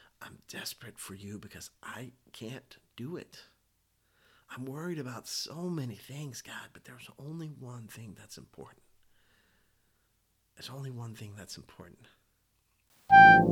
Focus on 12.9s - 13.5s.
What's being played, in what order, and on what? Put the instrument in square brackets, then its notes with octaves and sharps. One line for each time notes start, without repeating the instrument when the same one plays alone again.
[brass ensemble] A1 G2 F3 G5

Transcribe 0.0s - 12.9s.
I'm desperate for you because I can't do it. I'm worried about so many things, God, but there's only one thing that's important there's only one thing that's important